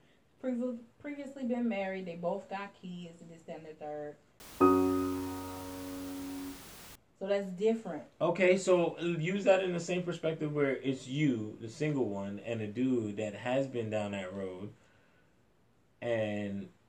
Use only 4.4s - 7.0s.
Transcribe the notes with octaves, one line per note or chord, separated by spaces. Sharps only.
F#2 F#4 D#6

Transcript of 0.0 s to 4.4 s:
previ- previously been married. They both got kids and this that, and the third.